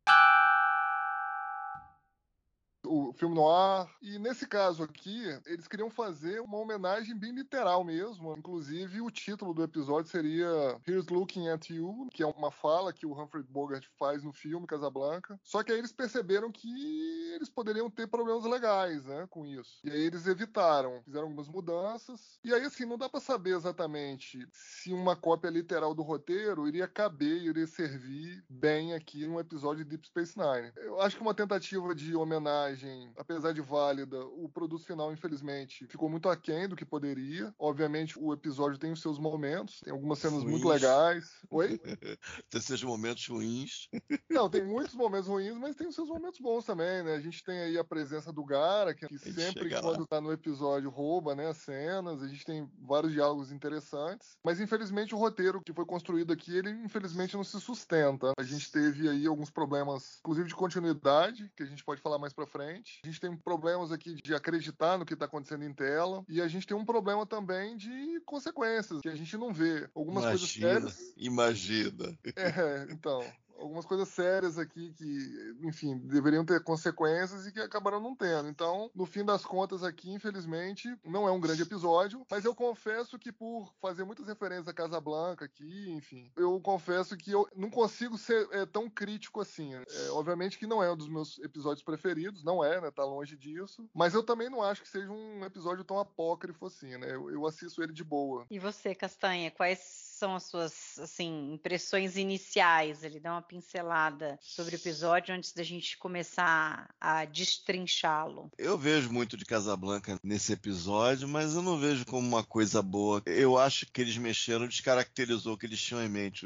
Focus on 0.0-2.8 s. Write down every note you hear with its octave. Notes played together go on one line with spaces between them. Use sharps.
G5 G#5 D6 E6 F#6 G6